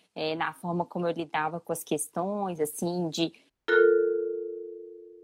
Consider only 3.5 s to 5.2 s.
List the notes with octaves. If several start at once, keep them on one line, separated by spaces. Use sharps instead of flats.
F4 A4 A#4 F#6